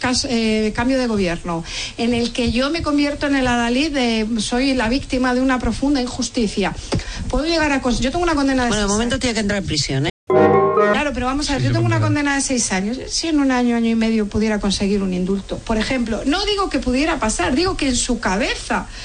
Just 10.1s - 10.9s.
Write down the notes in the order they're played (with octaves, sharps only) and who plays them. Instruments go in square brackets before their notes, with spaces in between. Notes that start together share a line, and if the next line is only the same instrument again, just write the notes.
[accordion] G2 D#3 G#3 [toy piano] F#4
[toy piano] G4
[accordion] G#3 [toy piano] A4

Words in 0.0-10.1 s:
eh, cambio de gobierno, en el que yo me convierto en el adalid de soy la víctima de una profunda injusticia? Puedo llegar a. Yo tengo una condena de Bueno, de momento tiene que entrar en prisión, ¿eh?